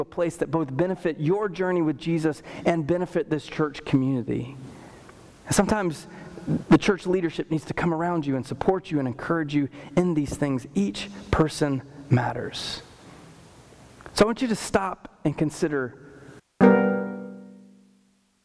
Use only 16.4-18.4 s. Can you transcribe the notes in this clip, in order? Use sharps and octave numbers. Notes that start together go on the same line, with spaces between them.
G3 B3 A#4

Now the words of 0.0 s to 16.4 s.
a place that both benefit your journey with Jesus and benefit this church community. Sometimes the church leadership needs to come around you and support you and encourage you in these things. Each person matters. So I want you to stop and consider